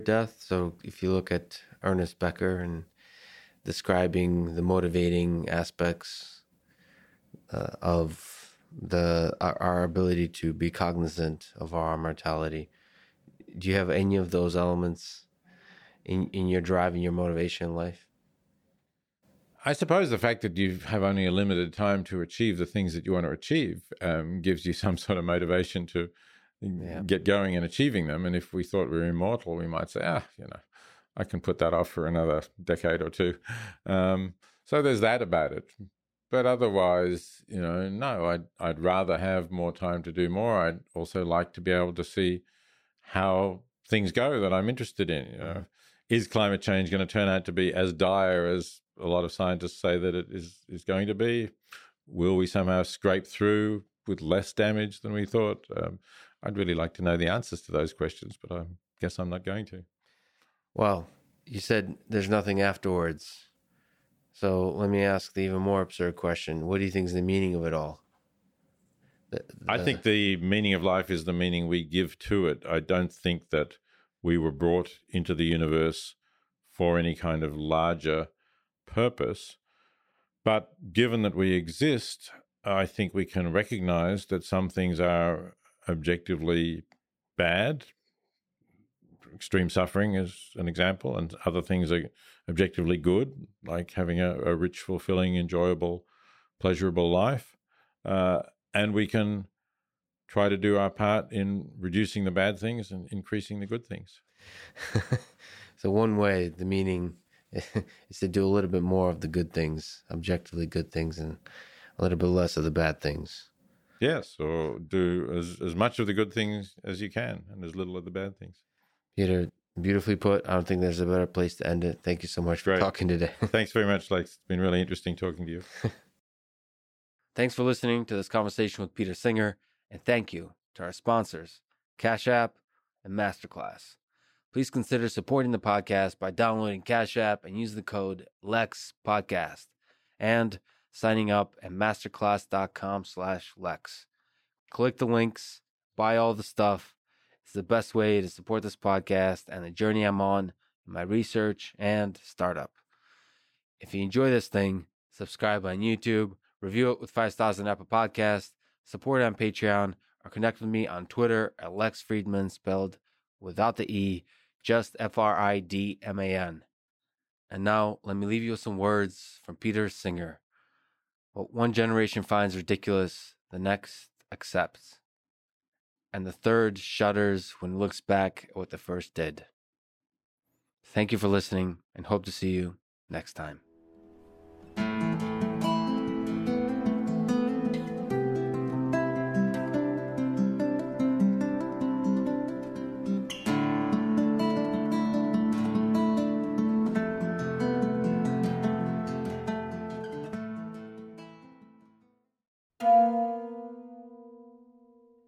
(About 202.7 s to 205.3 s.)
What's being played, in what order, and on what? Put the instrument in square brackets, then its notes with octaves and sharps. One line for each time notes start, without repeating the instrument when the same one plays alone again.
[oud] A#3 B3 F5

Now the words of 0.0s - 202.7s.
death? So if you look at Ernest Becker and describing the motivating aspects uh, of the our, our ability to be cognizant of our mortality, do you have any of those elements in in your drive and your motivation in life? I suppose the fact that you have only a limited time to achieve the things that you want to achieve um, gives you some sort of motivation to yeah. get going and achieving them. And if we thought we were immortal, we might say, ah, you know, I can put that off for another decade or two. Um, so there's that about it. But otherwise, you know, no, I'd I'd rather have more time to do more. I'd also like to be able to see how things go that I'm interested in. You know, is climate change going to turn out to be as dire as a lot of scientists say that it is is going to be? Will we somehow scrape through with less damage than we thought? Um, I'd really like to know the answers to those questions, but I guess I'm not going to. Well, you said there's nothing afterwards. So let me ask the even more absurd question. What do you think is the meaning of it all? The, the, I think the meaning of life is the meaning we give to it. I don't think that we were brought into the universe for any kind of larger purpose. But given that we exist, I think we can recognize that some things are objectively bad. Extreme suffering is an example, and other things are objectively good, like having a, a rich, fulfilling, enjoyable, pleasurable life. Uh, and we can try to do our part in reducing the bad things and increasing the good things. so, one way, the meaning is to do a little bit more of the good things, objectively good things, and a little bit less of the bad things. Yes, or do as, as much of the good things as you can and as little of the bad things. Peter, beautifully put. I don't think there's a better place to end it. Thank you so much for talking today. Thanks very much, Lex. It's been really interesting talking to you. Thanks for listening to this conversation with Peter Singer, and thank you to our sponsors, Cash App and Masterclass. Please consider supporting the podcast by downloading Cash App and use the code Lex Podcast and signing up at masterclass.com slash Lex. Click the links, buy all the stuff. It's the best way to support this podcast and the journey I'm on my research and startup. If you enjoy this thing, subscribe on YouTube, review it with five stars on Apple Podcast, support on Patreon, or connect with me on Twitter at Lex Fridman, spelled without the E just F R I D M A N. And now let me leave you with some words from Peter Singer. What one generation finds ridiculous, the next accepts. And the third shudders when it looks back at what the first did. Thank you for listening and hope to see you next time.